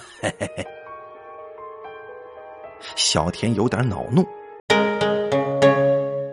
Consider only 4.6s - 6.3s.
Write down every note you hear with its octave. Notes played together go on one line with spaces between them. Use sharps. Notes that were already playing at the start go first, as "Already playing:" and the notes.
G#3 A#4
G#3
C#3
C#3 C#5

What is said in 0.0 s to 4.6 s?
嘿嘿嘿。小田有点恼怒，